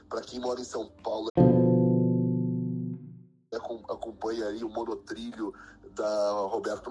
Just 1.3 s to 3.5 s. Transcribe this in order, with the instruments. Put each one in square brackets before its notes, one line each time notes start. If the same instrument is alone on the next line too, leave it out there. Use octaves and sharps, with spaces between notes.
[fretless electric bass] B2 D3 F3